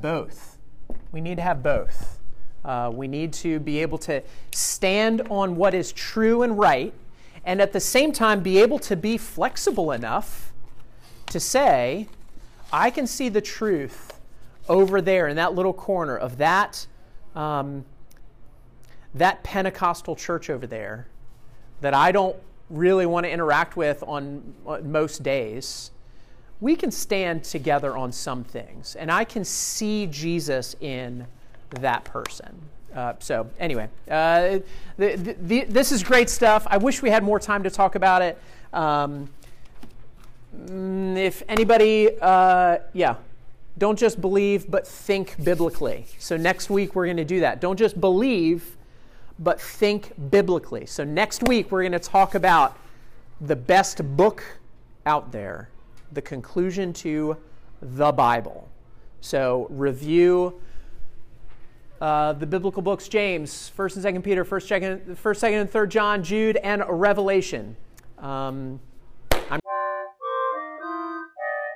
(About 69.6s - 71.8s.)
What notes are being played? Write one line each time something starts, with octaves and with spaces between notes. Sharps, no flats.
F#4 D5 G5 C6
A#4 C5 C#6 D6
D#4 D#5 F5 D6
E4 F4 D#6 G6
D5 D#5 F#5 G5